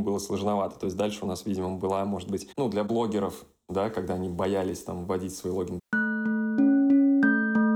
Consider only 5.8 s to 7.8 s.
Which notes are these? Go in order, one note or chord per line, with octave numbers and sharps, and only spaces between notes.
A3 F#6
A3
C#4
C#4
A3 G6
A3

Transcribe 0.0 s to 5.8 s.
было сложновато. То есть дальше у нас, видимо, была, может быть, ну, для блогеров да, когда они боялись там вводить свой логин,